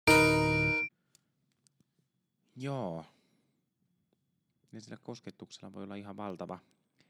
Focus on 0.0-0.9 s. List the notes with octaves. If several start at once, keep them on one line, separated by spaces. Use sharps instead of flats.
D1 D#4 A#4 B4 D7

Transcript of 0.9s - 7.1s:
Joo. Ja sillä kosketuksella voi olla ihan valtava